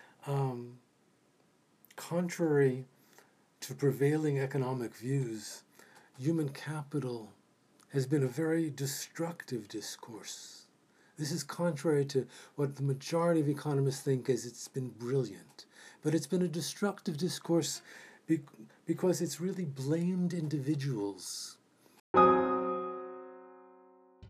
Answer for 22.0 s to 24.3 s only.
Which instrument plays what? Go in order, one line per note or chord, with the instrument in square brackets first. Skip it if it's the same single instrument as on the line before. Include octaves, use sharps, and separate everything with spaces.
[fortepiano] F#3 C4 G#5 D#6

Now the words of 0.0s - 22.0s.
um, contrary to prevailing economic views, human capital has been a very destructive discourse. This is contrary to what the majority of economists think is it's been brilliant. But it's been a destructive discourse because it's really blamed individuals